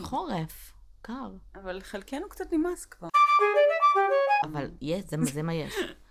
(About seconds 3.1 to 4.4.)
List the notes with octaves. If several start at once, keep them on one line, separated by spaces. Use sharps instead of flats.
D6
D6
G#4
D5
E5
D6
G4
C#5
G#5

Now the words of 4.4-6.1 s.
אבל יש, זה, זה מה יש.